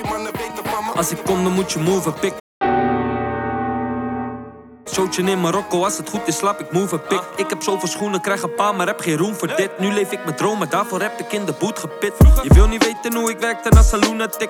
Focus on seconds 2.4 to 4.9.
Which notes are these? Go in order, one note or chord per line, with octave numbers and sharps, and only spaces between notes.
D#1 E2 D3 F#4 G4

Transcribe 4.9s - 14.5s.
Showtje in Marokko, als het goed is, slaap ik move pik. Ik heb zoveel schoenen, krijg een paar, maar heb geen room voor dit. Nu leef ik mijn dromen, daarvoor heb ik in de boot gepit. Je wil niet weten hoe ik werkte naar saloon-tik.